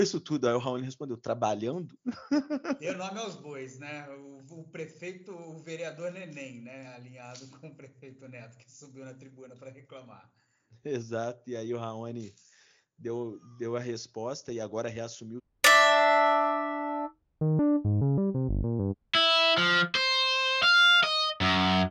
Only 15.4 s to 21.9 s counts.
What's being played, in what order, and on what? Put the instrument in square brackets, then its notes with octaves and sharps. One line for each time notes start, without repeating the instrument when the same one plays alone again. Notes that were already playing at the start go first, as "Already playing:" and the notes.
[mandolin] D4 E5
[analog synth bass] D#3
D4
G#2
C#3
G3
C3
G1
A#2
G2
[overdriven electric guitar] E4
F3
C5
F5
D#5
F#2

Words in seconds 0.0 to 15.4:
isso tudo. Aí o Raoni respondeu, trabalhando? Deu nome aos bois, né? O, o, prefeito, o vereador Neném, né? Alinhado com o prefeito Neto, que subiu na tribuna para reclamar. Exato, e aí o Raoni deu, deu a resposta e agora reassumiu